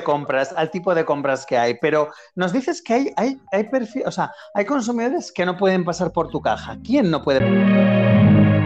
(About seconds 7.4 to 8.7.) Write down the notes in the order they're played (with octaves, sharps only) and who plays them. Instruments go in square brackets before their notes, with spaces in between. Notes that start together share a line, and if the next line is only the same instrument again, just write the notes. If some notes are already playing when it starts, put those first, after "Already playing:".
Already playing: [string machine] A#2 G3 C#5
D#5
G#2 D#3 G#3 C#5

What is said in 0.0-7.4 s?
compras, al tipo de compras que hay, pero nos dices que hay, hay, hay perfil, o sea, hay consumidores que no pueden pasar por tu caja. ¿Quién no puede